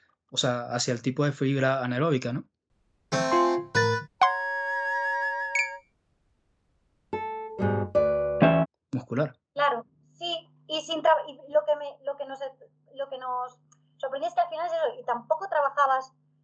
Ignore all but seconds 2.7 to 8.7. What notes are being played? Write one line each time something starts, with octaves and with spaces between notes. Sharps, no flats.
A3 C4
F4 G#5 C6
A2 A#4 B4 A6
C#5 F#5 A#5 C6 G#6
C#7 D7
A4
G#2 B2 G3
D2 B4 D5
E3 C#4 E5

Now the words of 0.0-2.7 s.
o sea, hacia el tipo de fibra anaeróbica, ¿no?